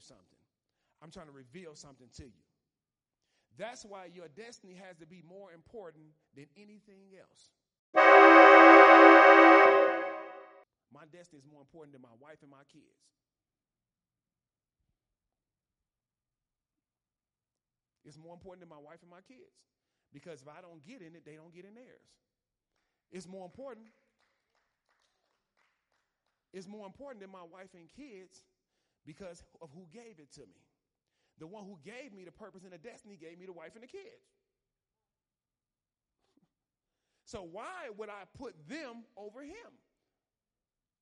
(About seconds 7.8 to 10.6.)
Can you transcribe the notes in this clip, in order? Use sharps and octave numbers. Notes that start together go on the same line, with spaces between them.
E4 G4 C5 C#5 D#5 F#5